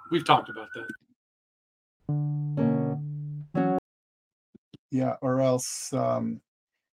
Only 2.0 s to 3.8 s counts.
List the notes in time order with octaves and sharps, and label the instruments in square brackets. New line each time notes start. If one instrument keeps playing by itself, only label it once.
[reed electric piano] D3
[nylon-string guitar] B2 A#3 C#4
[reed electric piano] E3 [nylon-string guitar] F#3 C#4 F#4 C#5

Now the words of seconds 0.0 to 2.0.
we've talked about that.